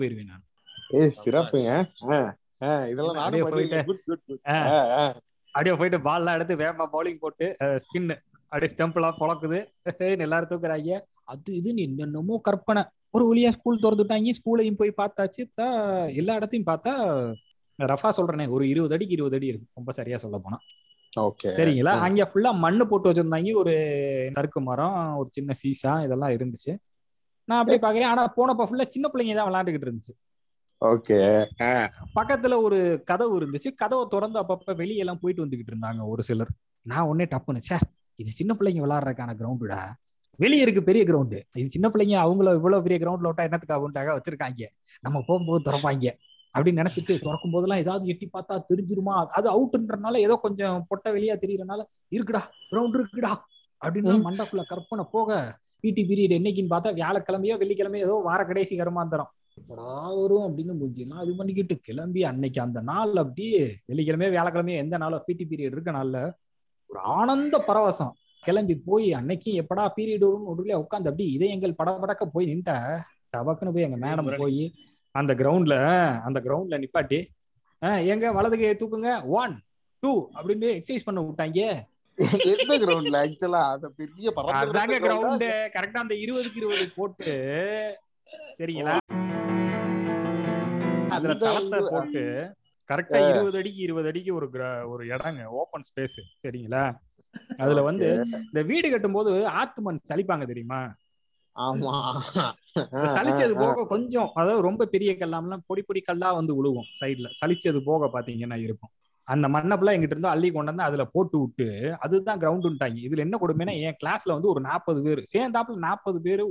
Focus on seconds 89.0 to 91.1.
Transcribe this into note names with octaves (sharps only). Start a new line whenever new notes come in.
A2 F#3
E3
A3
A2 F#3
E3 A3
A2 F#3
E3 A3
A2 F3
E3 A3
B2
G3 B3 E4